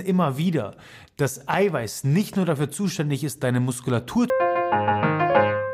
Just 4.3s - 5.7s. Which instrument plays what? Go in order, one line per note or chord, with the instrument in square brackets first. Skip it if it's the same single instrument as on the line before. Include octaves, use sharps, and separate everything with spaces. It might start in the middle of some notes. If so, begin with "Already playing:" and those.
Already playing: [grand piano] C5
[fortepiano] F4
F4
G#2
G#2
D#3
F4
[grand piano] C#5
[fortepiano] G#2 [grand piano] C5